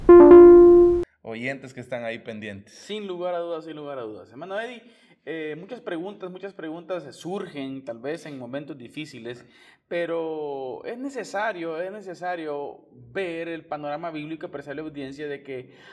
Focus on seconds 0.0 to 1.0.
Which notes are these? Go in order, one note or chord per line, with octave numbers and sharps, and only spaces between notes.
F4
D4
F4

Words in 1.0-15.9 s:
oyentes que están ahí pendientes. Sin lugar a dudas, sin lugar a dudas. Hermano Eddie, eh, muchas preguntas, muchas preguntas surgen tal vez en momentos difíciles, pero es necesario, es necesario ver el panorama bíblico y a la audiencia de que